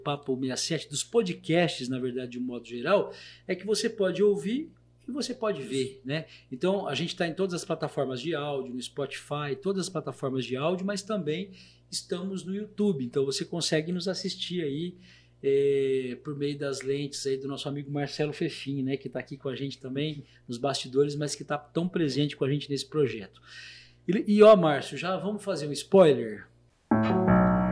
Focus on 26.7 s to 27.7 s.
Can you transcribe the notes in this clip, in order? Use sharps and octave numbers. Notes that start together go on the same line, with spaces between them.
A2
F#3
B1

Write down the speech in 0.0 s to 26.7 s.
Papo 67, dos podcasts, na verdade, de um modo geral, é que você pode ouvir e você pode ver, né? Então a gente está em todas as plataformas de áudio, no Spotify, todas as plataformas de áudio, mas também estamos no YouTube. Então você consegue nos assistir aí é, por meio das lentes aí do nosso amigo Marcelo Fefim, né, que está aqui com a gente também nos bastidores, mas que está tão presente com a gente nesse projeto. E, e ó, Márcio, já vamos fazer um spoiler?